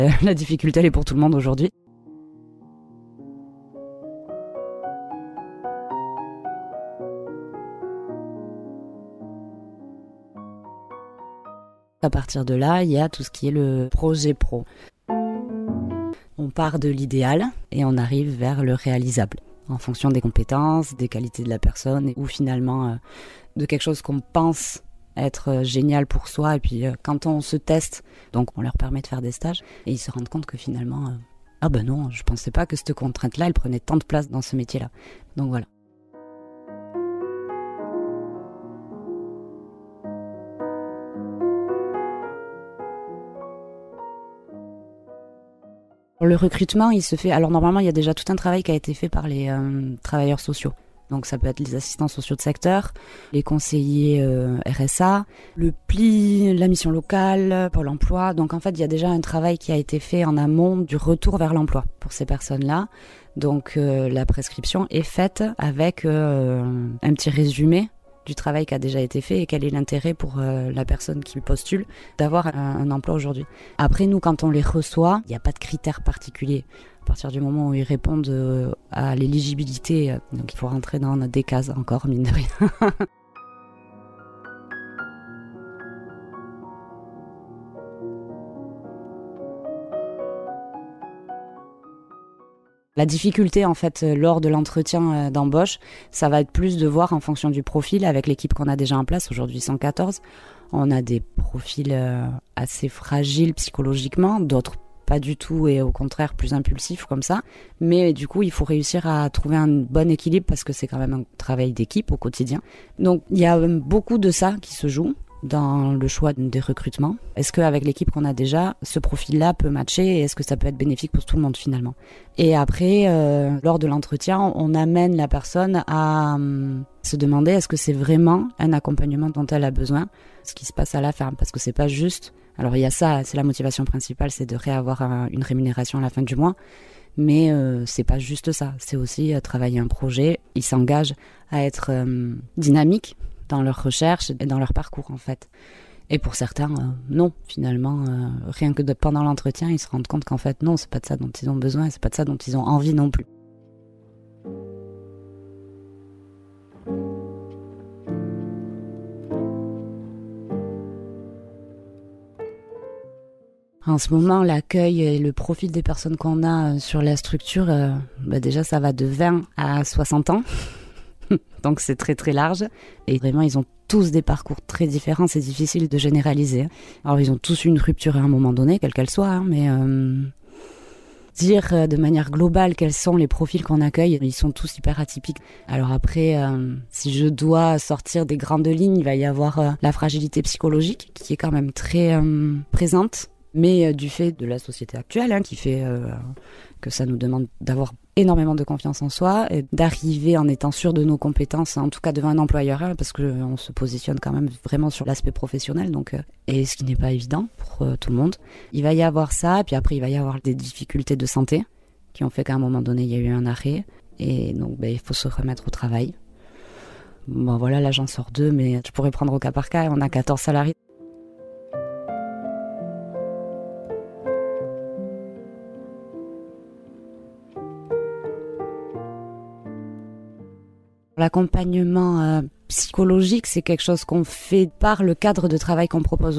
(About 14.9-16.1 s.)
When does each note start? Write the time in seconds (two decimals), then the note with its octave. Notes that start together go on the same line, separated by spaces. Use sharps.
15.08 A3 F#4 F5 A5
15.35 B3
15.49 A3
15.68 F#2 A#2
15.90 E4